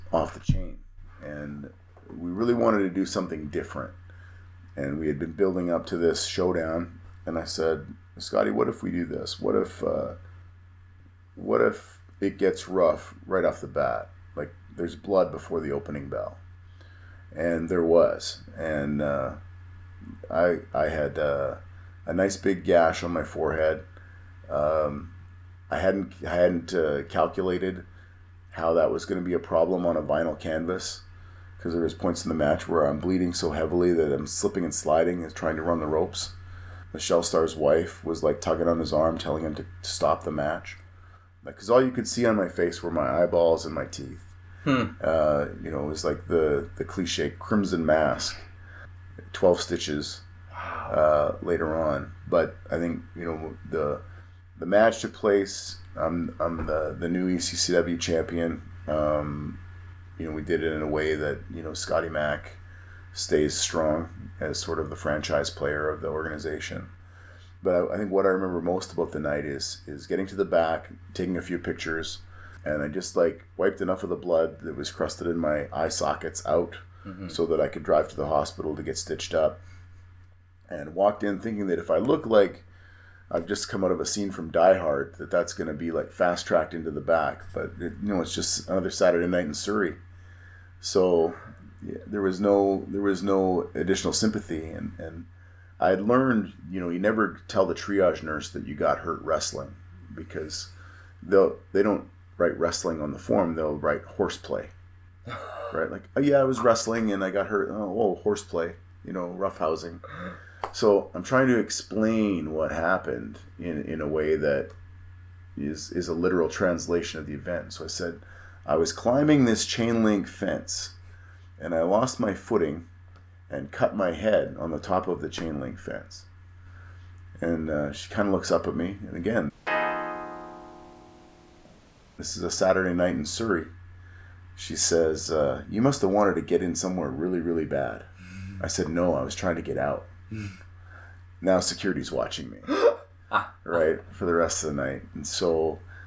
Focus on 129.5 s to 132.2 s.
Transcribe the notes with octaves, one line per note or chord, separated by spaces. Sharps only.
F3 B3 D#4 G#4 A4 D#5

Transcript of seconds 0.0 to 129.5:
off the chain. And we really wanted to do something different. And we had been building up to this showdown. And I said, Scotty, what if we do this? What if, uh, what if it gets rough right off the bat? Like there's blood before the opening bell. And there was. And uh, I, I had uh, a nice big gash on my forehead. Um, I hadn't I hadn't uh, calculated how that was going to be a problem on a vinyl canvas because there was points in the match where I'm bleeding so heavily that I'm slipping and sliding and trying to run the ropes. Michelle Starr's wife was like tugging on his arm, telling him to, to stop the match, because all you could see on my face were my eyeballs and my teeth. Hmm. Uh, you know, it was like the the cliche crimson mask, twelve stitches uh, later on. But I think you know the the match took place. I'm I'm the the new ECCW champion. Um, you know, we did it in a way that you know Scotty Mack stays strong as sort of the franchise player of the organization. But I, I think what I remember most about the night is is getting to the back, taking a few pictures, and I just like wiped enough of the blood that was crusted in my eye sockets out, so that I could drive to the hospital to get stitched up. And walked in thinking that if I look like I've just come out of a scene from Die Hard, that that's going to be like fast tracked into the back. But it, you know, it's just another Saturday night in Surrey, so yeah, there was no there was no additional sympathy, and and I had learned, you know, you never tell the triage nurse that you got hurt wrestling because they'll they don't write wrestling on the form; they'll write horseplay, right? Like, oh yeah, I was wrestling and I got hurt. Oh, whoa, horseplay, you know, roughhousing. So I'm trying to explain what happened in, in a way that is is a literal translation of the event. So I said, I was climbing this chain link fence, and I lost my footing, and cut my head on the top of the chain link fence. And uh, she kind of looks up at me, and again,